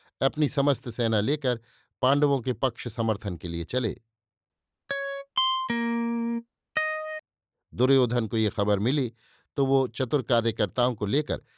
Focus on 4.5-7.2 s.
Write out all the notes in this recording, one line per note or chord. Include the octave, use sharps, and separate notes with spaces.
C#5
C6
A#3
D#5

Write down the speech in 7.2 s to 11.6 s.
दुर्योधन को ये खबर मिली तो वो चतुर कार्यकर्ताओं को लेकर